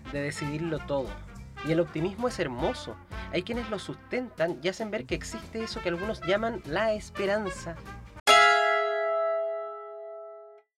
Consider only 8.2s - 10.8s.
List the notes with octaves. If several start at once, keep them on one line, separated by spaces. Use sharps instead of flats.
G#4 E5 F5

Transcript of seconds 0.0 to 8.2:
de decidirlo todo. Y el optimismo es hermoso. Hay quienes lo sustentan y hacen ver que existe eso que algunos llaman la esperanza.